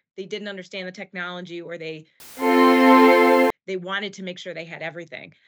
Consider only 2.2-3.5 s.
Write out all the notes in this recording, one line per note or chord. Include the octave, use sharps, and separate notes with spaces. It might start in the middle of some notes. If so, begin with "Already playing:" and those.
C4 F4 A4 C6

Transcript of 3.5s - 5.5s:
they wanted to make sure they had everything.